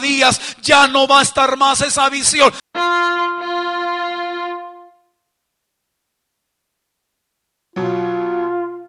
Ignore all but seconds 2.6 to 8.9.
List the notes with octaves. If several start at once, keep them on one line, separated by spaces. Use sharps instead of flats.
F4
F4
B2 F#3 F4